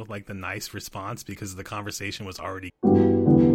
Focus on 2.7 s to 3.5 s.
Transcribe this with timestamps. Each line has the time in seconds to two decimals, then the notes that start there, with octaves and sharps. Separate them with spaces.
2.83 G2 E3 G3 B3 F#4
3.26 E2 D3 G3 B3